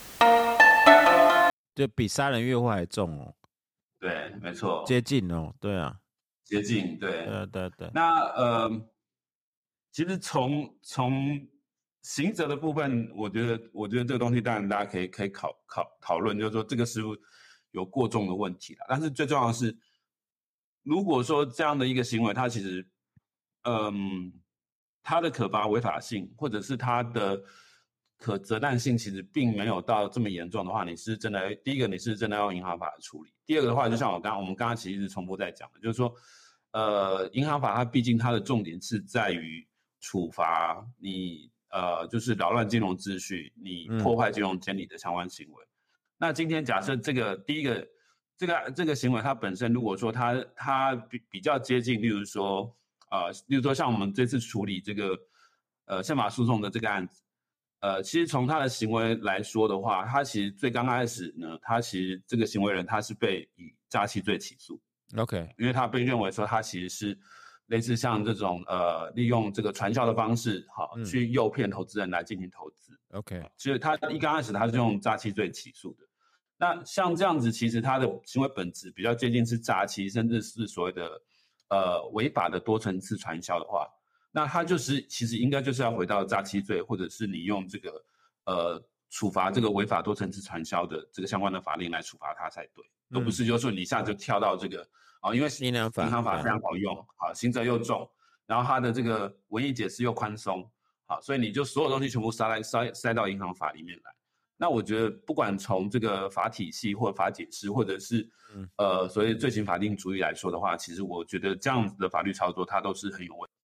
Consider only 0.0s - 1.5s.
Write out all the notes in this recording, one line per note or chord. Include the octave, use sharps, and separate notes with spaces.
A#3
A5
D4 E5 F#5
F3
F4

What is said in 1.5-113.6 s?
就比杀人越货还重哦，对，没错，接近哦，对啊，接近对。对对对，那呃，其实从从刑责的部分，我觉得我觉得这个东西当然大家可以可以考考讨论，就是说这个师傅有过重的问题了。但是最重要的是，如果说这样的一个行为，它其实嗯，它的可罚违法性，或者是它的可责难性，其实并没有到这么严重的话，你是真的第一个你是真的要用银行法来处理，第二个的话，就像我刚我们刚刚其实一直重复在讲的，就是说。呃，银行法它毕竟它的重点是在于处罚你呃，就是扰乱金融秩序、你破坏金融监理的相关行为。那今天假设这个第一个这个这个行为它本身，如果说它它比比较接近，例如说呃，例如说像我们这次处理这个呃宪法诉讼的这个案子，呃，其实从他的行为来说的话，他其实最刚开始呢，他其实这个行为人他是被以诈欺罪起诉。OK，因为他被认为说他其实是 类似像这种呃利用这个传销的方式，好、嗯去诱骗投资人来进行投资。OK，其实他一刚开始他是用诈欺罪起诉的。那像这样子，其实他的行为本质比较接近是诈欺，甚至是所谓的呃违法的多层次传销的话，那他就是其实应该就是要回到诈欺罪，或者是你用这个呃处罚这个违法多层次传销的这个相关的法令来处罚他才对，而不是就是说你一下就跳到这个啊、因为银行法银行法非常好用，好刑责又重，然后它的这个文艺解释又宽松，好，所以你就所有东西全部塞来塞塞到银行法里面来。那我觉得，不管从这个法体系或法解释，或者是嗯呃所谓罪行法定主义来说的话，其实我觉得这样子的法律操作，它都是很有问题。